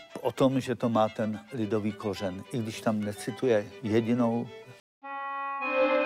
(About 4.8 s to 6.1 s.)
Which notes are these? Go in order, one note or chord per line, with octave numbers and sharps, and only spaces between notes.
C#4
C4 D4 C5 G#5